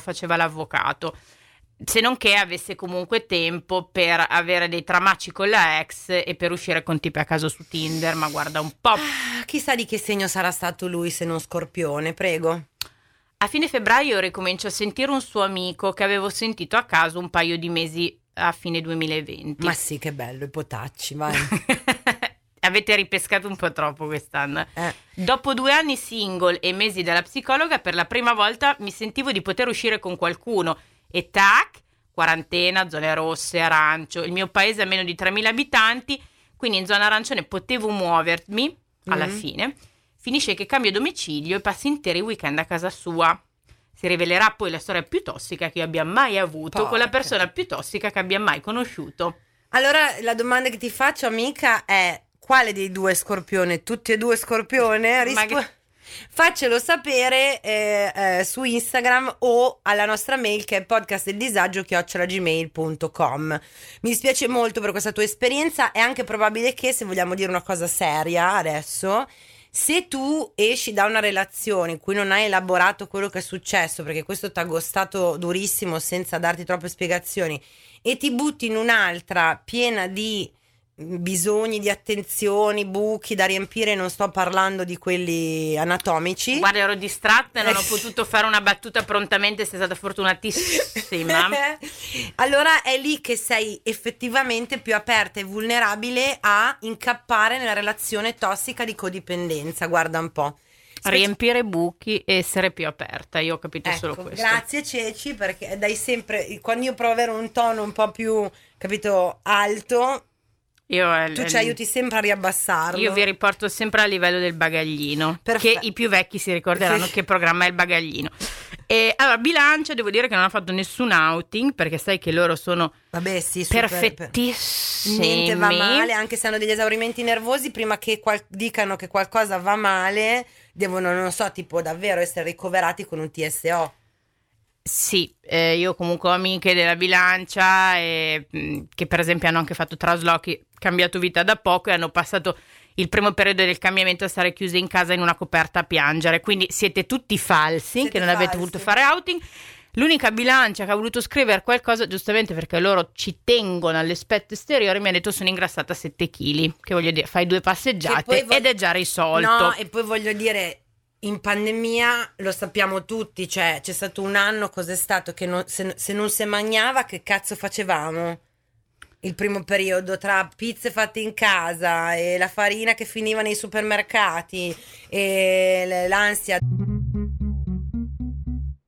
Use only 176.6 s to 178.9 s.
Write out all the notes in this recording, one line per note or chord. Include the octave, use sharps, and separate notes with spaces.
B2
F#3
G3
C#2 G#3
C#2 G#3
C#2 G#3
C#2 F#3
C#2 A#3
C#2 B3
C#2 B3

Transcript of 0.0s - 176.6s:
faceva l'avvocato. Se non che avesse comunque tempo per avere dei tramacci con la ex e per uscire con tipi a caso su Tinder, ma guarda un po'. Ah, chissà di che segno sarà stato lui se non scorpione, prego. A fine febbraio ricomincio a sentire un suo amico che avevo sentito a caso un paio di mesi a fine 2020. Ma sì, che bello, i potacci, vai. Avete ripescato un po' troppo quest'anno. Eh. Dopo due anni single e mesi dalla psicologa, per la prima volta mi sentivo di poter uscire con qualcuno. E tac, quarantena, zone rosse, arancio. Il mio paese ha meno di 3.000 abitanti, quindi in zona arancione potevo muovermi alla Mhm. fine. Finisce che cambio domicilio e passi interi weekend a casa sua. Si rivelerà poi la storia più tossica che io abbia mai avuto con la Porca. persona più tossica che abbia mai conosciuto. Allora, la domanda che ti faccio, amica, è quale dei due scorpione? Tutti e due scorpione? Rispo- Ma- Faccelo sapere eh, eh, su Instagram o alla nostra mail che è podcastdeldisagio.gmail.com Mi dispiace molto per questa tua esperienza, è anche probabile che, se vogliamo dire una cosa seria adesso, se tu esci da una relazione in cui non hai elaborato quello che è successo, perché questo ti ha gostato durissimo senza darti troppe spiegazioni, e ti butti in un'altra piena di bisogni di attenzioni, buchi da riempire, non sto parlando di quelli anatomici. Guarda, ero distratta e non ho Eh. potuto fare una battuta prontamente, sei stata fortunatissima. allora è lì che sei effettivamente più aperta e vulnerabile a incappare nella relazione tossica di codipendenza. Guarda un po'. Riempire buchi e essere più aperta, io ho capito solo Ecco, questo. grazie Ceci perché dai sempre quando io provo ad avere un tono un po' più capito alto Io, tu ci aiuti sempre a riabbassarlo Io vi riporto sempre a livello del bagaglino, che i più vecchi si ricorderanno che programma è il bagaglino. E allora, bilancia, devo dire che non ha fatto nessun outing, perché sai che loro sono vabbè sì super, per- perfettissimi. niente va male anche se hanno degli esaurimenti nervosi prima che qual- dicano che qualcosa va male devono non so tipo davvero essere ricoverati con un TSO Sì, eh, io comunque ho amiche della bilancia e, mh, che per esempio hanno anche fatto traslochi, cambiato vita da poco e hanno passato il primo periodo del cambiamento a stare chiuse in casa in una coperta a piangere. Quindi siete tutti falsi, Siete che non avete falsi. voluto fare outing. L'unica bilancia che ha voluto scrivere qualcosa, giustamente perché loro ci tengono all'aspetto esteriore, mi ha detto sono ingrassata 7 kg. Che voglio dire, fai due passeggiate voglio- ed è già risolto. No, e poi voglio dire, in pandemia lo sappiamo tutti, cioè c'è stato un anno, cos'è stato? Che non- se, se non si mangiava, che cazzo facevamo? Il primo periodo tra pizze fatte in casa e la farina che finiva nei supermercati e l'ansia